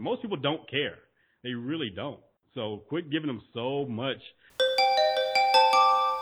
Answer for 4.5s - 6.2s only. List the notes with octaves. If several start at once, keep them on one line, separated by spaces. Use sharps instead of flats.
C5
G5
D#5
C5
G5
C5 A5
G5 D6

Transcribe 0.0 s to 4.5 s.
Most people don't care. They really don't. So quit giving them so much,